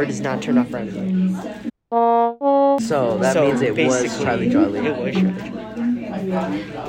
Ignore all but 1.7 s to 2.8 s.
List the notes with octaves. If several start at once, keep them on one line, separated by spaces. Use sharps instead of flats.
A#3
C#4